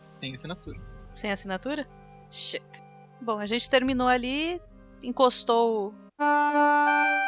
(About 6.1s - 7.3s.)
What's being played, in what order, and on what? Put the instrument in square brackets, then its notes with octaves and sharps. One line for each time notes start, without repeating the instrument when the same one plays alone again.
[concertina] D4
D4
G5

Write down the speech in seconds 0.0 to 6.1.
Tem assinatura. Sem assinatura? Shit. Bom, a gente terminou ali, encostou